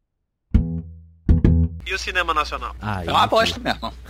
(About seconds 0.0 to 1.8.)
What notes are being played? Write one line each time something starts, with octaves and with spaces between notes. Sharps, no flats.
E2
E2
E2